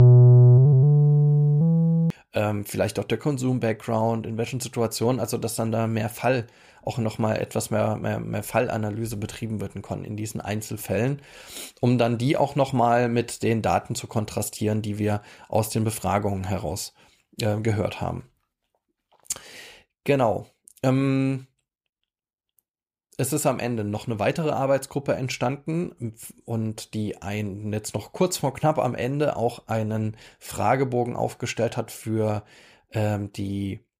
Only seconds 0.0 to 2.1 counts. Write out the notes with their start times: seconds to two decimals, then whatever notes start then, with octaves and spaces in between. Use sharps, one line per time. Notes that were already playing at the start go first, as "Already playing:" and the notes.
Already playing: B2
0.58 C3
0.65 D3
0.73 C3
0.83 D3
1.61 E3